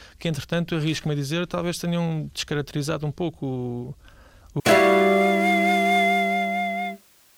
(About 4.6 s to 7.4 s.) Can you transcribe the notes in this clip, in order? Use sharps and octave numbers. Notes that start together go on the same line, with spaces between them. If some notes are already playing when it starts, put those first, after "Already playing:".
G3 E4 F#4 F5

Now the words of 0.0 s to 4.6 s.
que entretanto, arrisco-me a dizer, talvez tenham descaracterizado um pouco